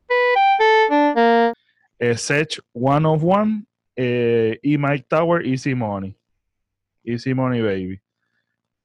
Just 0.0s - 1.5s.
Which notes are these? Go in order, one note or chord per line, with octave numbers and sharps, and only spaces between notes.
B4
G5
A4
D4
A#3